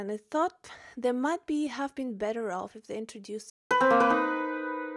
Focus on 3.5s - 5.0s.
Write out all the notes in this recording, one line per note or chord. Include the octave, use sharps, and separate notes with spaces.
B4
C4
A#3
B4
D#4